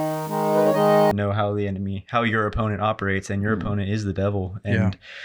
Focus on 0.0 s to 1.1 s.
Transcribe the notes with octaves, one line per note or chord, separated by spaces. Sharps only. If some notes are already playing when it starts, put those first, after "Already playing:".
Already playing: D#3 D#4
D#3 G#3 D#4
B4
C#5
D#3 G#3 D#4 D#5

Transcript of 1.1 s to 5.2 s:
know how the enemy how your opponent operates and your opponent is the devil and